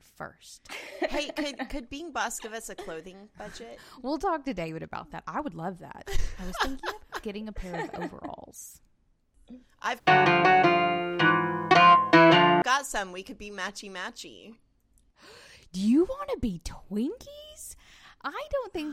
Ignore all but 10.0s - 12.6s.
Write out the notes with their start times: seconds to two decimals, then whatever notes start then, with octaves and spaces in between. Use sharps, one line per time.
10.07 G2 D3 F#3 F#4
10.26 F3 F4
10.45 F#3 F#4
10.63 F3 F4
11.19 G#2 E3
11.71 F#4
11.75 F3 F4
12.13 E3 E4
12.31 G2 D3 F3 F4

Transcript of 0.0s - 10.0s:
first. hey, could could being boss give us a clothing budget? We'll talk to David about that. I would love that. I was thinking of getting a pair of overalls. I've